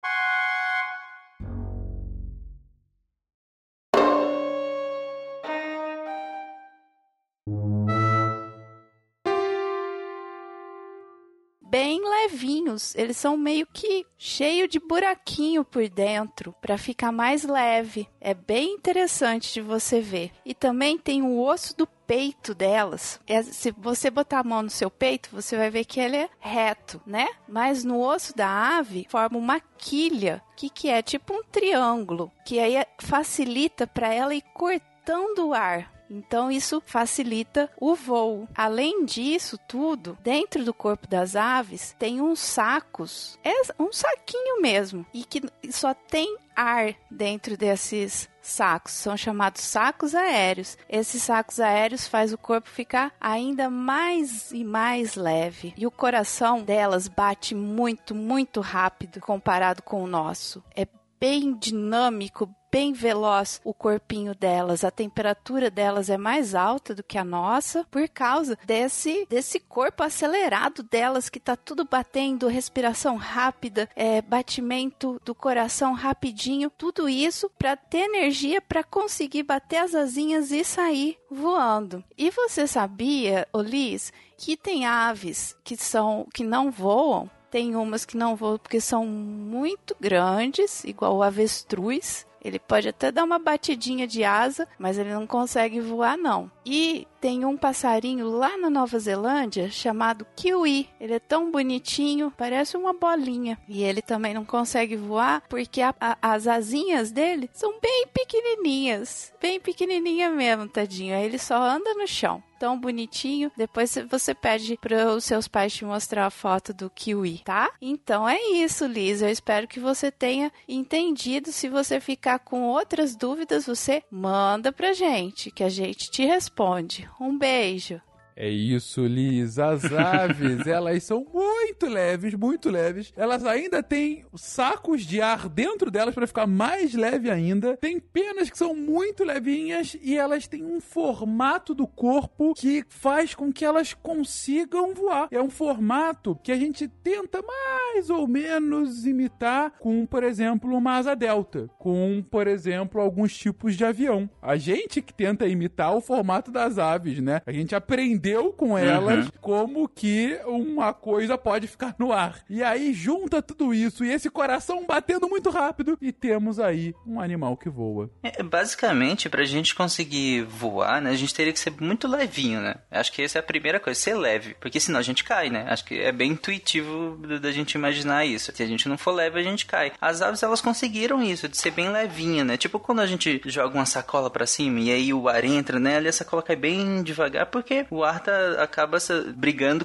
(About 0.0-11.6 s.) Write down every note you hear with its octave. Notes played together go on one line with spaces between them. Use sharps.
F#5 G#5 C6 C#6
F#1 C#2
D3 C5 C#5
D#4
G5
G#2
A2 E5
F4 G4